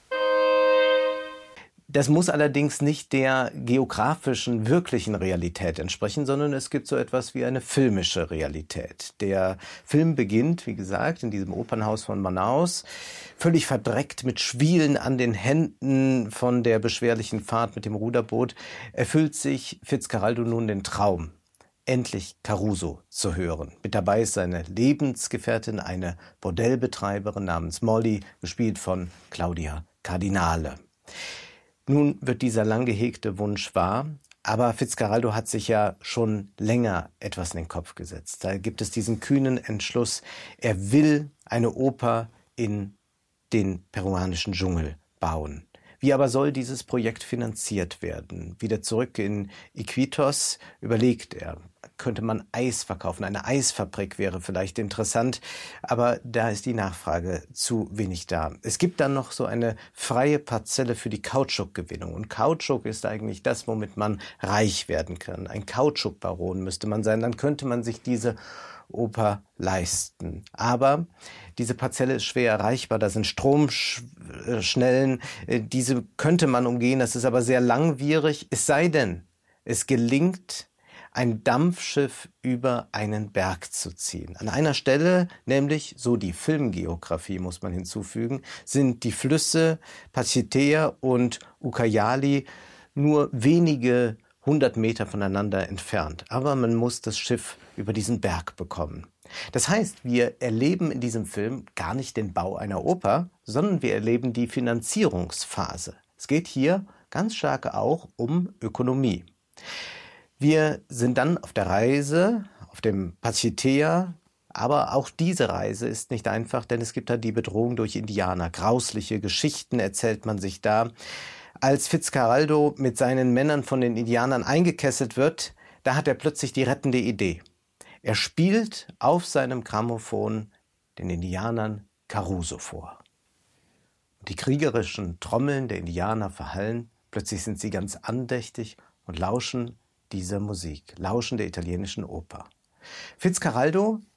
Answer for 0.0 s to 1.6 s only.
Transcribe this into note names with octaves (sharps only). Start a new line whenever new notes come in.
D#4 C5